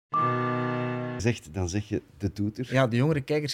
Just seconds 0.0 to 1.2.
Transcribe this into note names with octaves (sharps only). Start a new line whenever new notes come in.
B2 D#3 D6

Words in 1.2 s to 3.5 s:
zegt, dan zeg je de toeter. Ja, de jongere kijkers